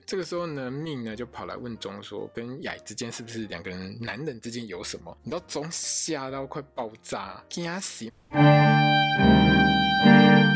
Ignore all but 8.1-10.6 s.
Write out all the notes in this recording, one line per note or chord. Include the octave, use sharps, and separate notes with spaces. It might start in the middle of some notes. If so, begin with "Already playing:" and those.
D3 A3 D4 G5
D2 C3 D#3 G3 G5
D3 G3 A#3 D4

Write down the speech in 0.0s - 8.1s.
这个时候呢，命呢就跑来问钟说，跟雅之间是不是两个人男人之间有什么？你知道钟吓到快爆炸，惊死！